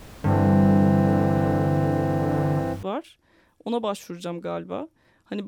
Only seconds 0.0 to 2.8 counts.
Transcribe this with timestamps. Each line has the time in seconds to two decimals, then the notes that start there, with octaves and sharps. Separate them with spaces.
0.24 G2 D3 E3 C4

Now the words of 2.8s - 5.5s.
var. Ona başvuracağım galiba. Hani